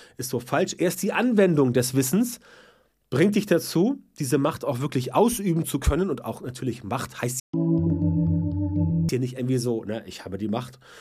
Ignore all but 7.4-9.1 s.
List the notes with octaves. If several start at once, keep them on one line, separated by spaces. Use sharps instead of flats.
E3 C#4 E4
F#2
D4
E3
F#2
F#2
E3